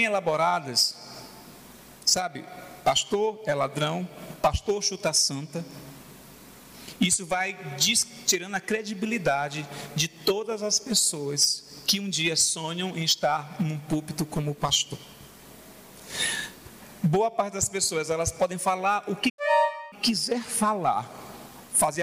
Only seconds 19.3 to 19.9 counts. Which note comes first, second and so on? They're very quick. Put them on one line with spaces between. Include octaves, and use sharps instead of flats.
D5 D#5 A#5